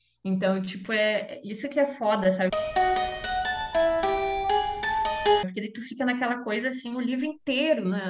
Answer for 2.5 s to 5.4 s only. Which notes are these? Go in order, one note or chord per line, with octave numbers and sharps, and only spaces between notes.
D#5
F#4
D#5
F#5
A5
E4
G4
G#4
A5
D#5
G#4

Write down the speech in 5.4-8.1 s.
Porque tu fica naquela coisa assim, o livro inteiro, né?